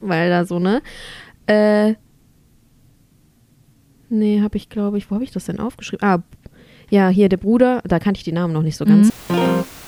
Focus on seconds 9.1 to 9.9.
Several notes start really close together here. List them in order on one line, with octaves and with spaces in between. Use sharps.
F3 F4 A#4 C4 G3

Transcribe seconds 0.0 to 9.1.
weil da so, ne? Äh, nee, habe ich, glaube ich, wo habe ich das denn aufgeschrieben? Ah, ja, hier der Bruder, da kannte ich die Namen noch nicht so ganz, Mhm.